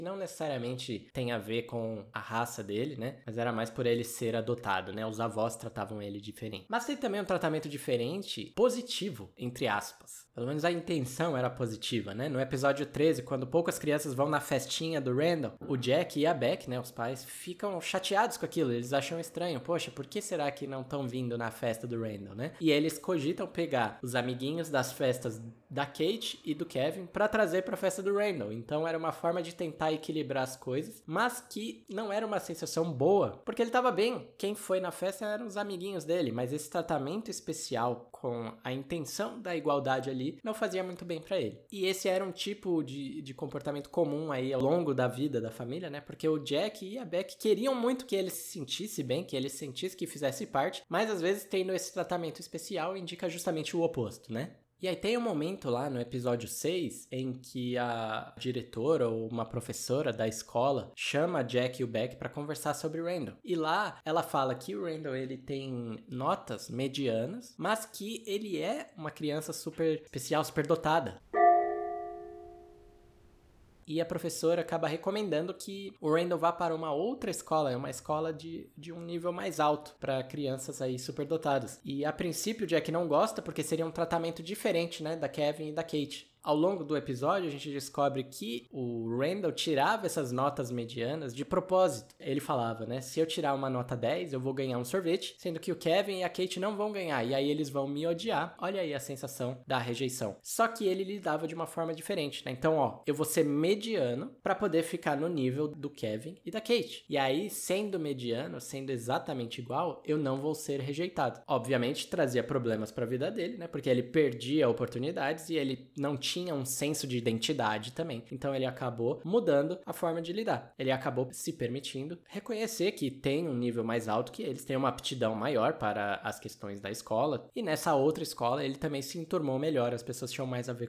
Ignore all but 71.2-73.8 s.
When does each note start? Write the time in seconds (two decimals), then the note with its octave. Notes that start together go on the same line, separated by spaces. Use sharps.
71.34 F4 G#4 D#5 F5 F#5